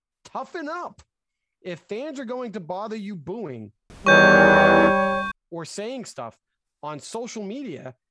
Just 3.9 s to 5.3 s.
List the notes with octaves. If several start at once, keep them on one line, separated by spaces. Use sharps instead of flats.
E2 D#3 E3 G3 C#5 C#6 G6